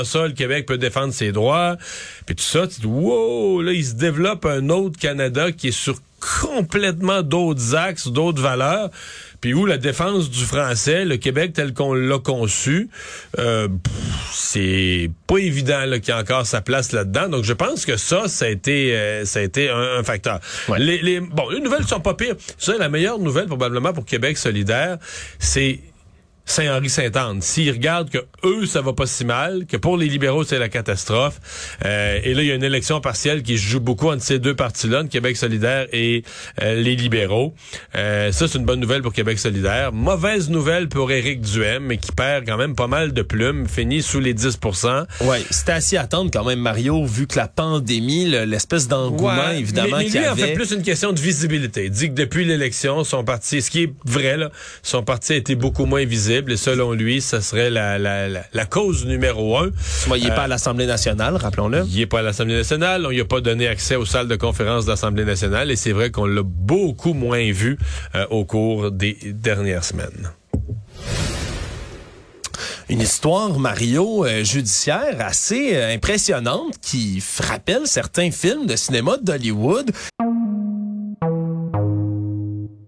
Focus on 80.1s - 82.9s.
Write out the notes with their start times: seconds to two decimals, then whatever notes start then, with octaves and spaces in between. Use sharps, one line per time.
80.20 A#3
80.45 G#3
81.22 E3
81.74 G#2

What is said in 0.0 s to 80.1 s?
ça, le Québec peut défendre ses droits, puis tout ça, tu dis, wow, là, il se développe un autre Canada qui est sur complètement d'autres axes, d'autres valeurs, puis où la défense du français, le Québec tel qu'on l'a conçu, euh, c'est pas évident qu'il y a encore sa place là-dedans. Donc je pense que ça, ça a été, euh, ça a été un, un facteur. Ouais. Les, les, bon, les nouvelles sont pas pires. Ça, la meilleure nouvelle probablement pour Québec solidaire, c'est Saint-Henri-Sainte-Anne. S'ils regardent que eux, ça va pas si mal, que pour les libéraux, c'est la catastrophe, euh, et là, il y a une élection partielle qui se joue beaucoup entre ces deux partis-là, Québec solidaire et euh, les libéraux. Euh, ça, c'est une bonne nouvelle pour Québec solidaire. Mauvaise nouvelle pour Éric Duhem, mais qui perd quand même pas mal de plumes, finit sous les 10% Ouais, c'était assez à attendre quand même, Mario, vu que la pandémie, le- l'espèce d'engouement, Ouais, évidemment, mais, mais lui, en fait, plus une question de visibilité. Il dit que depuis l'élection, son parti, ce qui est vrai, là, son parti a été beaucoup moins visible et selon lui, ça serait la, la, la, la cause numéro un. Soit il est Euh, pas à l'Assemblée nationale, rappelons-le. Il est pas à l'Assemblée nationale, on lui a pas donné accès aux salles de conférence de l'Assemblée nationale et c'est vrai qu'on l'a beaucoup moins vu euh, au cours des dernières semaines. Une histoire, Mario, euh, judiciaire assez euh, impressionnante qui rappelle certains films de cinéma d'Hollywood.